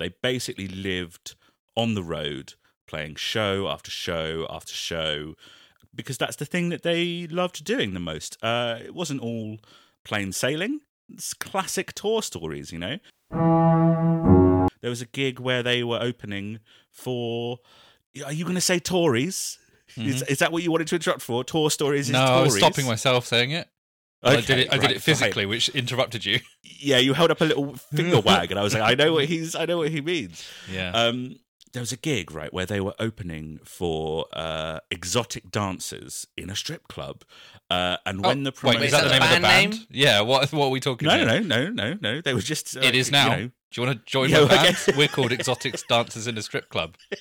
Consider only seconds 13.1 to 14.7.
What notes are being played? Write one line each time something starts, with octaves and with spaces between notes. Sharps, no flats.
E3
F#2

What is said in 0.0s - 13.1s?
They basically lived on the road, playing show after show after show, because that's the thing that they loved doing the most. Uh, it wasn't all plain sailing. It's classic tour stories, you know.